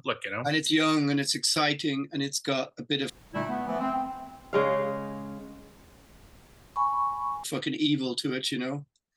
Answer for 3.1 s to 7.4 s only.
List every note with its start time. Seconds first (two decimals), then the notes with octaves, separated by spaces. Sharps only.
3.34 A#2 D3 G3 A3 D#4 E4
3.49 B3
3.66 E3 F3 A3 B3
3.80 C4
4.53 C#3 G#3 F5
6.76 G#5 B5 C#6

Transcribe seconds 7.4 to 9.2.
fucking evil to it, you know.